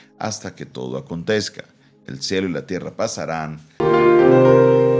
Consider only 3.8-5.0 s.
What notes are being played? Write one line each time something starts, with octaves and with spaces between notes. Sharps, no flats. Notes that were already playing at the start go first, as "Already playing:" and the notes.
Already playing: D#3 A#3 F4 G4 A#4 C6
F4
C3 D#3 C4 G4
C5
A#4